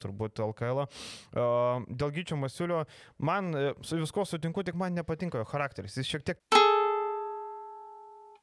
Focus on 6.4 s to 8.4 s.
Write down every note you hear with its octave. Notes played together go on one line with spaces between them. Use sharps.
G#4 A4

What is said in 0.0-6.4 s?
turbūt LKL. Uh, dėl Gyčio Masiulio, man e, su visko sutinku, tik man nepatinka jo charakteris. Jis šiek tiek